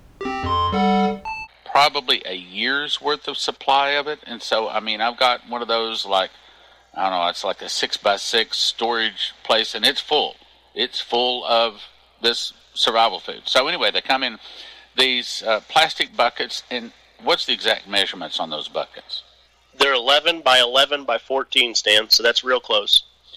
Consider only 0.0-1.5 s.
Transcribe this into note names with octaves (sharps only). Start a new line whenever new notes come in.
C4 G4
F2 C6
G3 A4 F#5
A5